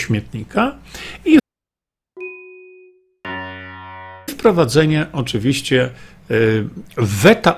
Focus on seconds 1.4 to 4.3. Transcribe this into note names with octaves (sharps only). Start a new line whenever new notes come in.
F#4 D#7
F#2 A6 A#6 F7